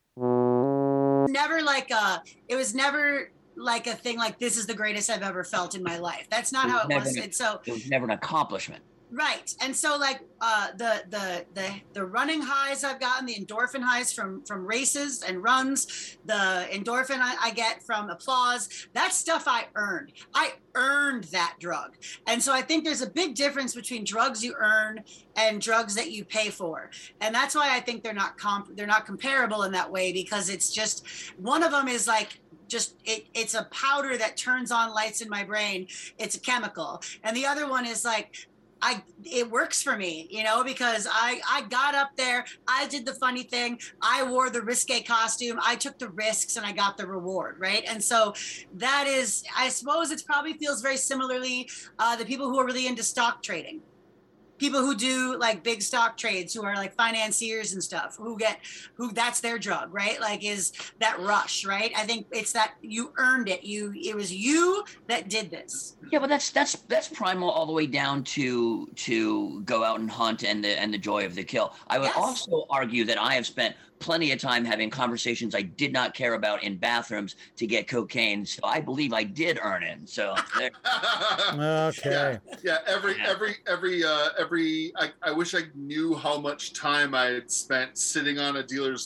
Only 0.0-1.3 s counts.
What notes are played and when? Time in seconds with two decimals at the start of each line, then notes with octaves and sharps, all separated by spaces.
0.19 B2
0.63 C#3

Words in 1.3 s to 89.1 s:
never like a it was never like a thing like this is the greatest I've ever felt in my life. That's not It how it was. And so It was never an accomplishment. Right. And so like uh, the the the the running highs I've gotten, the endorphin highs from from races and runs, the endorphin I, I get from applause, that stuff I earned. I earned that drug. And so I think there's a big difference between drugs you earn and drugs that you pay for. And that's why I think they're not comp- they're not comparable in that way because it's just one of them is like just it, it's a powder that turns on lights in my brain it's a chemical and the other one is like I it works for me, you know, because I I got up there, I did the funny thing, I wore the risque costume, I took the risks, and I got the reward, right? And so that is, I suppose, it probably feels very similarly uh, the people who are really into stock trading. People who do like big stock trades who are like financiers and stuff who get who that's their drug right like is that rush right i think it's that you earned it you it was you that did this Yeah, but that's that's that's primal all the way down to to go out and hunt and the and the joy of the kill. I would Yes. also argue that I have spent plenty of time having conversations I did not care about in bathrooms to get cocaine. So I believe I did earn it. So there, Okay. Yeah, yeah. Every every every uh, every. I, I wish I knew how much time I had spent sitting on a dealer's